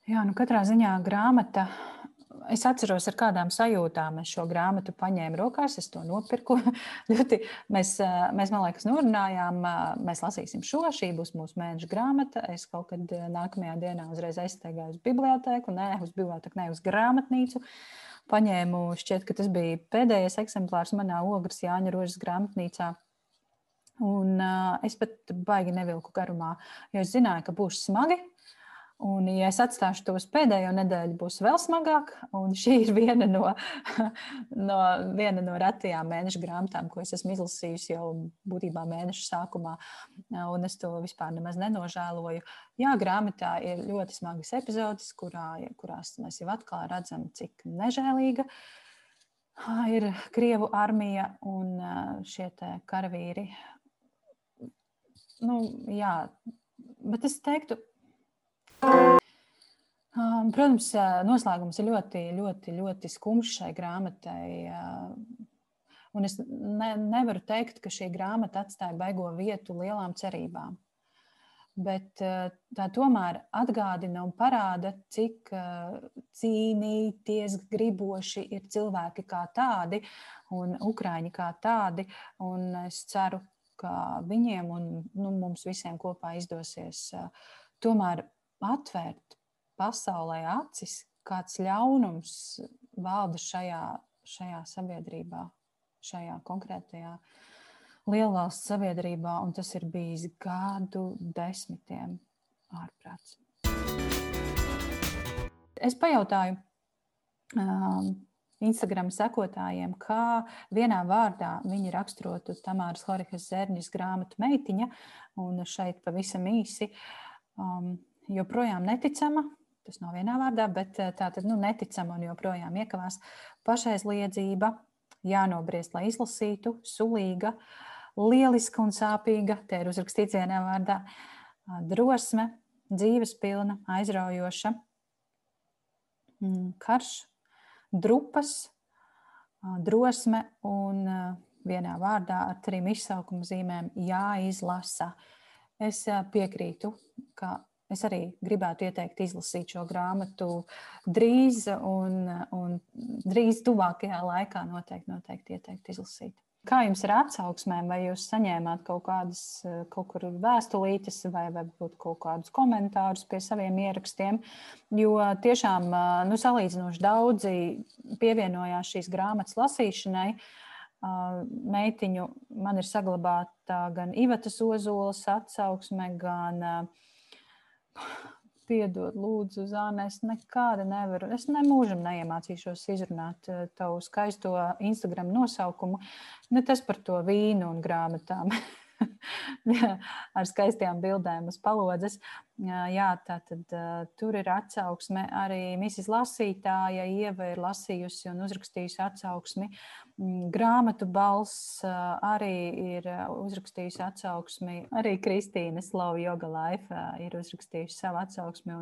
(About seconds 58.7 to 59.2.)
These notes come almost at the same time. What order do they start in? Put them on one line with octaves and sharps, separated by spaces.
C4 B3 F3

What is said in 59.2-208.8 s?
Protams, noslēgums ir ļoti, ļoti, ļoti skumjš šai grāmatai. Un es ne, nevaru teikt, ka šī grāmata atstāja baigo vietu lielām cerībām. Bet tā tomēr atgādina un parāda, cik cīnīties griboši ir cilvēki kā tādi un ukrāņi kā tādi. Un es ceru, ka viņiem un nu, mums visiem kopā izdosies tomēr atvērt pasaulē acis, kāds ļaunums valda šajā, šajā sabiedrībā, šajā konkrētajā lielvalsts sabiedrībā, un tas ir bijis gadu desmitiem ārprāts. Es pajautāju um, Instagram sekotājiem, kā vienā vārdā viņi raksturotu Tamāras Horihas Zērņas grāmatu meitiņa, un šeit pavisam īsi um, joprojām neticama, Tas nav vienā vārdā, bet eh, tā tad nu, neticama un joprojām iekavās. Pašaizliedzība, jānobriest, lai izlasītu, sulīga, lieliska un sāpīga. Te ir uzrakstīts vienā vārdā- drosme, dzīves pilna, aizraujoša, mm, karš, drupas, drosme un vienā vārdā ar trim izsaukuma zīmēm jāizlasa. Es piekrītu, ka Es arī gribētu ieteikt izlasīt šo grāmatu drīz, un, un drīz tuvākajā laikā noteikti, noteikti ieteikt izlasīt. Kā jums ir atsauksmēm, vai jūs saņēmāt kaut kādas kaut kur vēstulītes, vai varbūt kaut kādus komentārus pie saviem ierakstiem? Jo tiešām nu, salīdzinoši daudzi pievienojās šīs grāmatas lasīšanai. Meitiņu man ir saglabāta gan Ivatas Ozolas atsauksme, gan piedod, lūdzu, Zāne, es nekāda nevaru. Es nemūžam neiemācīšos izrunāt uh, tavu skaisto Instagram nosaukumu. Ne tas par to vīnu un grāmatām. ar skaistām bildēm uz palodzes. Jā, tā tad uh, tur ir atsauksme. Arī Mrs. Lasītāja Ieva ir lasījusi un uzrakstījusi atsauksmi. Mm, grāmatu balss uh, arī ir uzrakstījusi atsauksmi. Arī Kristīna Slava Yoga Life uh, ir uzrakstījusi savu atsauksmi.